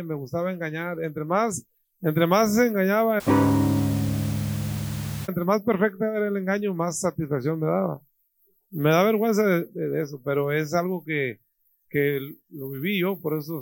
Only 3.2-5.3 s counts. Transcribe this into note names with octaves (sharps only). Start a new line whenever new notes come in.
D2 G#2 C#4 D#4 G4 B4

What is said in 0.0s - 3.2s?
me gustaba engañar. Entre más, entre más se engañaba,